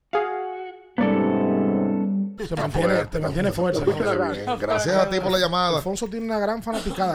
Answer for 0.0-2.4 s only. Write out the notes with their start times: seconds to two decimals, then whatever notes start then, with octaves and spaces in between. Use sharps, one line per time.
0.13 F#4 G#4 F5
0.98 G#2 C3 G3 A#3 B3 C#4 A4 D5